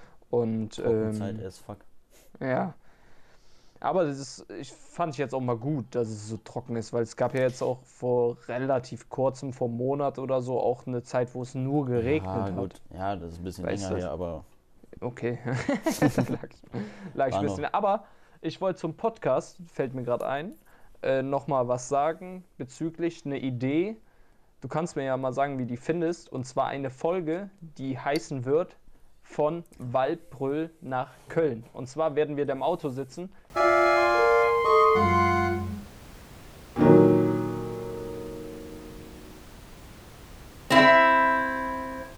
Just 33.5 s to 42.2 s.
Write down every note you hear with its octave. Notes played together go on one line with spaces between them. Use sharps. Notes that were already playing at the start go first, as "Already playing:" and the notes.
F4 D5 E5 F5 G#5
C6
A#4
A4 D#5 C#6
F#2 G#3 F4 F#5
A#2 D3 D#3 F#3
C4 E4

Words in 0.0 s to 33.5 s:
Und Trockenzeit ähm, as fuck. ja. Aber das ist, ich fand ich jetzt auch mal gut, dass es so trocken ist, weil es gab ja jetzt auch vor relativ kurzem, vor einem Monat oder so, auch eine Zeit, wo es nur geregnet ja, hat. gut. Ja, das ist ein bisschen Weißt länger du- her, aber Okay. lag ich, lag ich ein bisschen. Aber ich wollte zum Podcast, fällt mir gerade ein, äh, nochmal was sagen bezüglich eine Idee. Du kannst mir ja mal sagen, wie die findest. Und zwar eine Folge, die heißen wird von Waldbrüll nach Köln. Und zwar werden wir da im Auto sitzen,